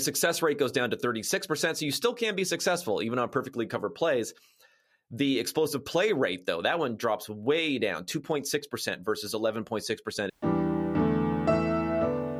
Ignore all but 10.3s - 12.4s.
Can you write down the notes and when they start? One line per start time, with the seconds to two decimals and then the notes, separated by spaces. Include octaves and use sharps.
10.42 E2 E3 G3 D4
10.95 E2 D3 A3
11.47 E2 E3 A3 E5
12.00 D3 B3 D4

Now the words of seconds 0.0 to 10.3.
success rate goes down to 36%, so you still can be successful even on perfectly covered plays. The explosive play rate, though, that one drops way down 2.6% versus 11.6%